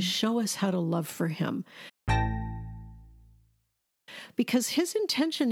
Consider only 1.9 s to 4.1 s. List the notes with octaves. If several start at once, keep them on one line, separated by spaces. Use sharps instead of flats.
A1 A2 G5 A5 A#6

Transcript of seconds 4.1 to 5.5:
Because His intention